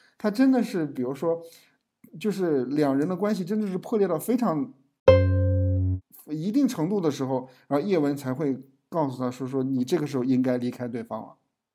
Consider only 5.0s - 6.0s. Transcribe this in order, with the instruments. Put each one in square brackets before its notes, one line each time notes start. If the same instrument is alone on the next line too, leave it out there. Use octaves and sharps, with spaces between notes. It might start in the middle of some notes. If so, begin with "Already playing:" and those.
[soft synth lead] F#2 [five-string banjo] C5